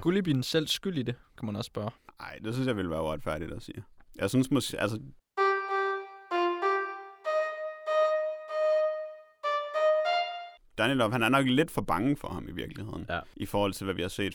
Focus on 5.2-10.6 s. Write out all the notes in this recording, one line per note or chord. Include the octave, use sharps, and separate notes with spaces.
G4
G4
F4
G4
D#5
D#5
D#5
D5
D#5
F5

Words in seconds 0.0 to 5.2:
Gullibin selv skyld i det, kan man også spørge. Nej, det synes jeg ville være uretfærdigt at sige. Jeg synes måske, altså